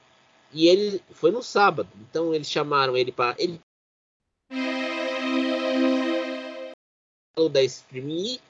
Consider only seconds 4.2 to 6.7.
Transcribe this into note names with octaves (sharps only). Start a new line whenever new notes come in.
C4 E4 C5 D#5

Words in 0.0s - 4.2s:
E ele foi no sábado, então eles chamaram ele para ele